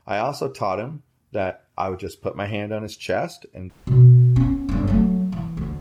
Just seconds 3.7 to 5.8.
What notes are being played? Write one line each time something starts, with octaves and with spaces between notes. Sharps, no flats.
B2
B3 C#4
G1 D4
F#3 A3
E3
D2